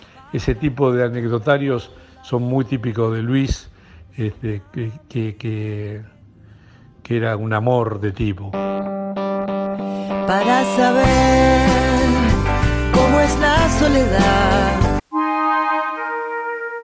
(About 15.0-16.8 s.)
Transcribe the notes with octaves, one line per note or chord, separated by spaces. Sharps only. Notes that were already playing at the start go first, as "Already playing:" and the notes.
D#4 G#5 C6
A#4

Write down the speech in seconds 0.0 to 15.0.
ese tipo de anecdotarios son muy típicos de Luis, este, que, que, que, que era un amor de tipo. Para saber cómo es la soledad,